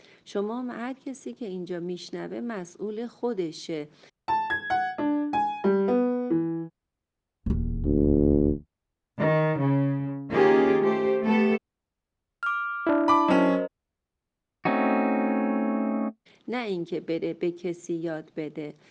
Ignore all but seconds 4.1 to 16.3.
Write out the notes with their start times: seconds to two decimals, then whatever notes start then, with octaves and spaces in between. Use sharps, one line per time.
4.28 A5
4.50 G#6
4.70 F#5
4.98 D4
5.33 G#5
5.64 G3
5.88 B3
6.30 E3
7.46 D#1 E2
7.85 D2
9.18 D#3
9.58 C#3
10.31 D#3 A#3 C#4 F4 G4 G#4
10.83 A3 G4 C5
11.23 A3 B3 G4 A4
12.43 D6 F6
12.87 D4 E4
13.08 A5 B5 D6
13.28 F#3 C#4 A#4 C5 D#5
14.65 A3 C4 C#4 D#4 F#4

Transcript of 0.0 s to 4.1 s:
شما هر کسی که اینجا میشنوه مسئول خودشه